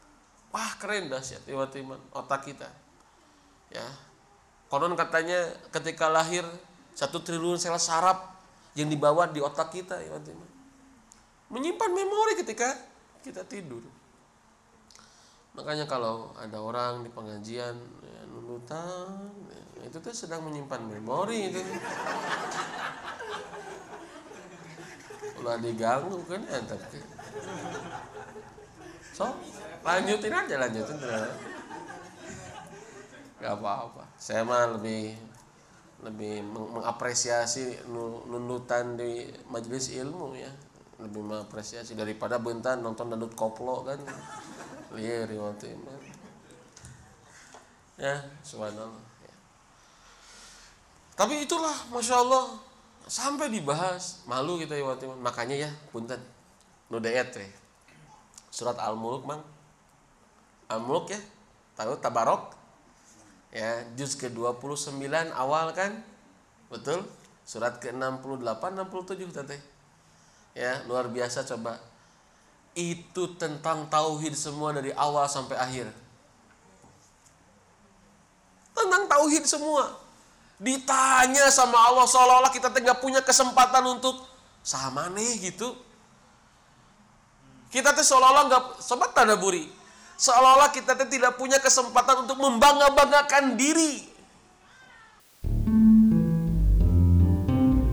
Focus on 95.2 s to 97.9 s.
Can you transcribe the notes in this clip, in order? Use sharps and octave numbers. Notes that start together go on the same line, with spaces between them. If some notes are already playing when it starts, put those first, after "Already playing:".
D1
A3
E3
G1
F2
G2
C3
A#1